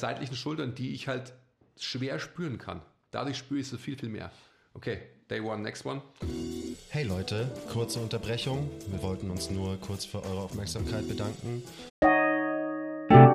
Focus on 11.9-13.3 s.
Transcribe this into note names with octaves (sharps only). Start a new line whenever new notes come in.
D#4 C#5 D#5 E5 F#5
C3 A3 D4 F#4 G4 G5